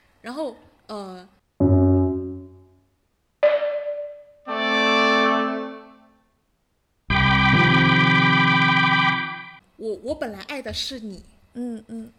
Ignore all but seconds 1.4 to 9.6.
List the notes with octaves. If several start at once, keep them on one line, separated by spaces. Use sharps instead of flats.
F#2
D5
A3 C4 D5
C2 G5 B5 D6
C3 D#3 F3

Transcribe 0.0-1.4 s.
然后呃，